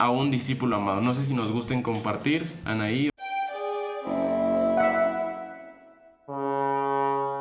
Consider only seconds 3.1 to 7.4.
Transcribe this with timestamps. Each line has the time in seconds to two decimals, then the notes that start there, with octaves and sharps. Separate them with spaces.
3.21 G5
3.51 G#4 D5
4.05 F#1 C4 E4
4.77 E5 F#5
6.30 C#3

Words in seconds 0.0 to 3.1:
a un discípulo amado. No sé si nos gusten compartir, Anaí,